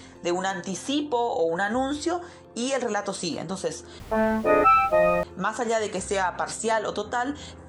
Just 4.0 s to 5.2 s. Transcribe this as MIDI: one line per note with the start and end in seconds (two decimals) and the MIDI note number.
4.12 4.36 57
4.45 4.60 41
4.45 4.60 62
4.45 4.60 68
4.45 4.60 74
4.45 4.60 75
4.64 4.83 79
4.64 4.83 88
4.92 5.20 53
4.92 5.20 75